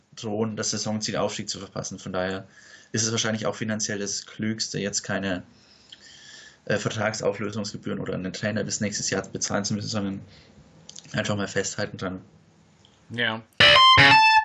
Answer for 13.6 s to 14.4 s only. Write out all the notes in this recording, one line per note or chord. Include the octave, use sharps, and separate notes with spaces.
D5 E5
C6
C#3
A5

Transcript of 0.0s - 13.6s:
drohen, das Saisonziel Aufstieg zu verpassen. Von daher ist es wahrscheinlich auch finanziell das Klügste, jetzt keine äh, Vertragsauflösungsgebühren oder einen Trainer bis nächstes Jahr bezahlen zu müssen, sondern einfach mal festhalten dran. Ja.